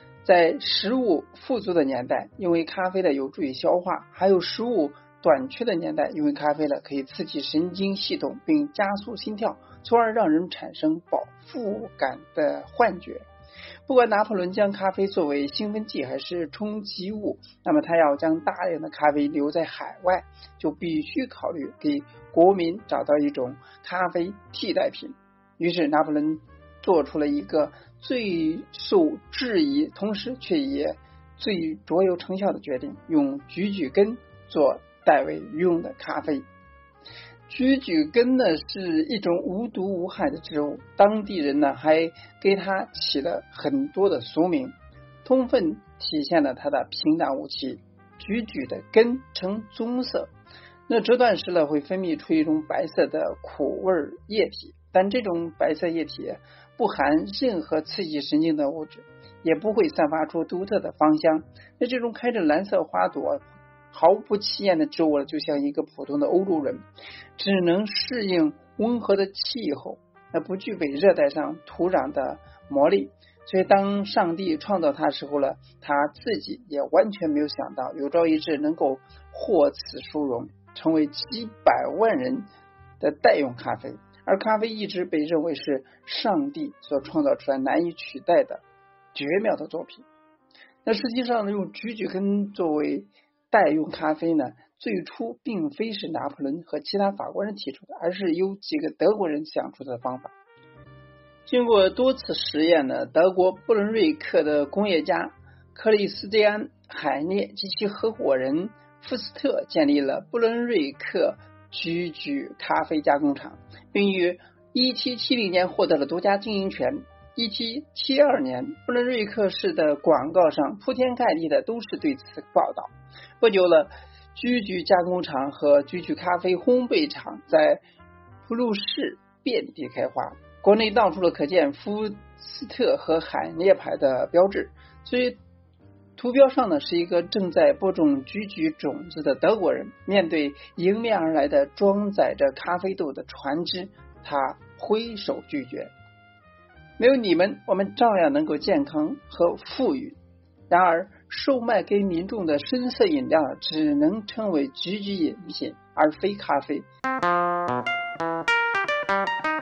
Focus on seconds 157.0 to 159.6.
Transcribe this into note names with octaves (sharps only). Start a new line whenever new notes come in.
C4
F3
B2
F5
E3
A#4
G4
D5
G3
A#5
D#4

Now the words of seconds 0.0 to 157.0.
在食物富足的年代，因为咖啡的有助于消化；还有食物短缺的年代，因为咖啡呢可以刺激神经系统并加速心跳，从而让人产生饱腹感的幻觉。不管拿破仑将咖啡作为兴奋剂还是充饥物，那么他要将大量的咖啡留在海外，就必须考虑给国民找到一种咖啡替代品。于是拿破仑做出了一个最受质疑，同时却也最卓有成效的决定：用菊苣根做代为用的咖啡。菊苣根呢是一种无毒无害的植物，当地人呢还给它起了很多的俗名，充分体现了它的平淡无奇。菊苣的根呈棕色，那折断时呢会分泌出一种白色的苦味液体，但这种白色液体不含任何刺激神经的物质，也不会散发出独特的芳香。那这种开着蓝色花朵。毫不起眼的植物，就像一个普通的欧洲人，只能适应温和的气候，那不具备热带上土壤的魔力。所以，当上帝创造它的时候呢，他自己也完全没有想到，有朝一日能够获此殊荣，成为几百万人的代用咖啡。而咖啡一直被认为是上帝所创造出来难以取代的绝妙的作品。那实际上呢，用菊苣根作为代用咖啡呢，最初并非是拿破仑和其他法国人提出的，而是由几个德国人想出的方法。经过多次实验呢，德国布伦瑞克的工业家克里斯蒂安·海涅及其合伙人福斯特建立了布伦瑞克菊苣咖啡加工厂，并于一七七零年获得了独家经营权。一七七二年，布伦瑞克市的广告上铺天盖地的都是对此报道。不久了，菊苣加工厂和菊苣咖啡烘焙厂在普鲁士遍地开花，国内到处都可见福斯特和海涅牌的标志。所以，图标上呢是一个正在播种菊苣种子的德国人，面对迎面而来的装载着咖啡豆的船只，他挥手拒绝。没有你们，我们照样能够健康和富裕。然而，售卖给民众的深色饮料只能称为菊苣饮品，而非咖啡。